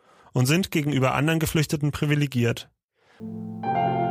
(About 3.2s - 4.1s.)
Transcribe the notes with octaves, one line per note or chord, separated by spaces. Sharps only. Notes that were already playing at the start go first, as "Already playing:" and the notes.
Already playing: A2 F3 A3
C3 F3 A3 G5
F5
F4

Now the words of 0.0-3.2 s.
und sind gegenüber anderen Geflüchteten privilegiert.